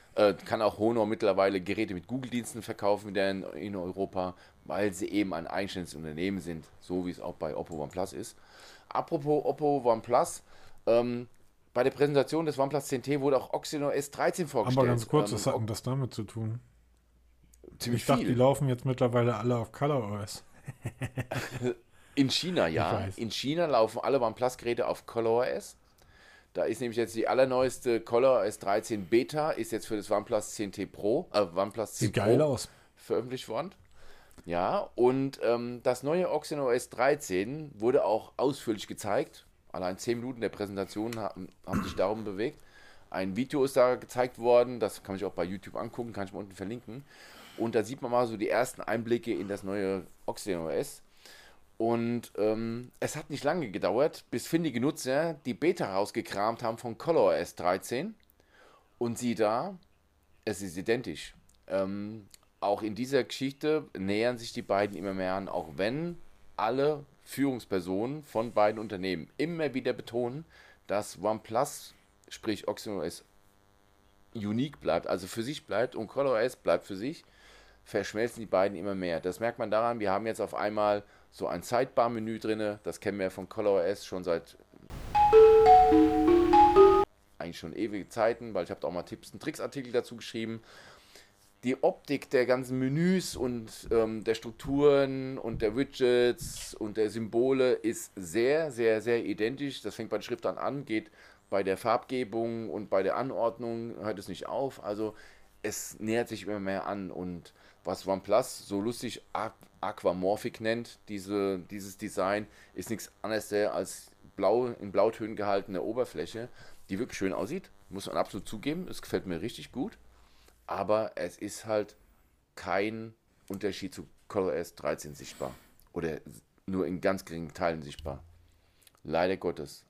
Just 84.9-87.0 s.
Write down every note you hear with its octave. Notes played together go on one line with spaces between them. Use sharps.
G#5
A4
F#5
D#4
F4
G#5
G4